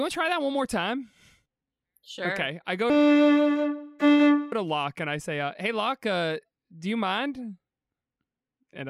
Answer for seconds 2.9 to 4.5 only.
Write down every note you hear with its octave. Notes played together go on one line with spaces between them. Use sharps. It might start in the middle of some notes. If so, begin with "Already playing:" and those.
Already playing: D4
D4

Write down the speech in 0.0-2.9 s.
want to try that one more time? Sure. Okay, I go